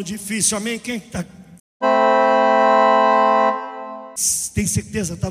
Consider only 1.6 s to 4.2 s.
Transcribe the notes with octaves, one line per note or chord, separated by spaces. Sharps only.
A3 C4 C5 B5